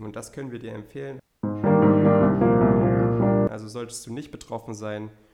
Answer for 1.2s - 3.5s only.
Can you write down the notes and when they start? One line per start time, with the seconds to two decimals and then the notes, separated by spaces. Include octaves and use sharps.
1.43 G#2
1.63 D#3 G3 A#3 D4
1.82 G#2
2.02 D#3 G3 A#3 D4
2.21 C2
2.41 A#2 F3 A#3
2.61 C2
2.81 A#2 F3 A#3
3.00 A#2
3.20 G3 A#3 D4